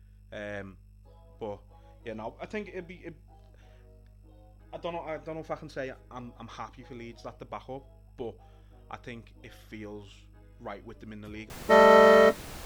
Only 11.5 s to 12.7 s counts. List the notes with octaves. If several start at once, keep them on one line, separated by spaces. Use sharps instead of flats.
G3 A3 A4 D#5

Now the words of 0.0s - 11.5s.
Um, but, yeah, no, I think it'd be. It, I don't know. I don't know if I can say I'm I'm happy for Leeds that the back up, but I think it feels right with them in the league.